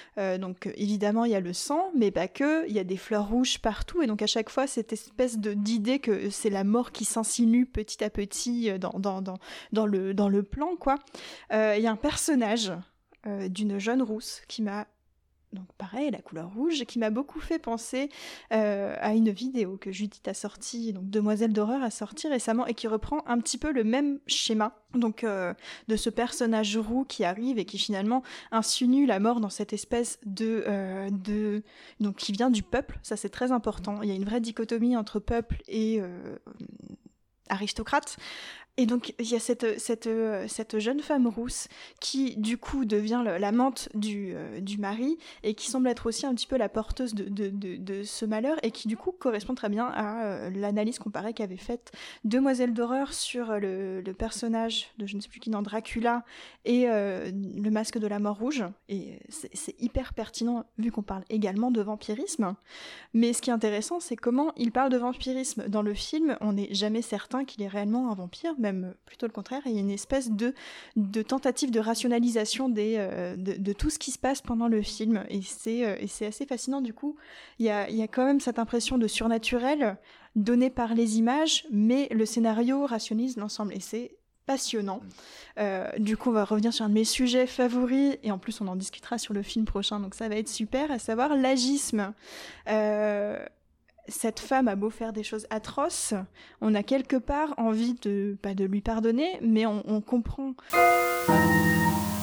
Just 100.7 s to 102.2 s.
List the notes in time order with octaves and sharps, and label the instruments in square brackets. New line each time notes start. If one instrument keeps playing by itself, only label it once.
[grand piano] F4 B4 F5 [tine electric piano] D#6 C7
[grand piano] F2 G#2 [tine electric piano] E3 G5 [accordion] A#5